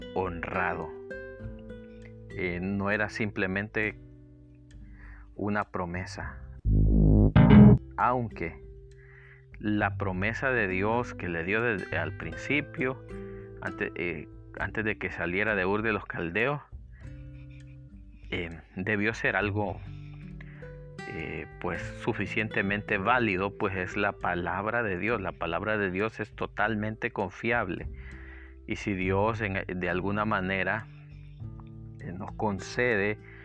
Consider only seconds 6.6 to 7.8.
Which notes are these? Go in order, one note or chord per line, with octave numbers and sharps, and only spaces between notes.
G#1
A1 C#3
E1 B1 C#3 G#3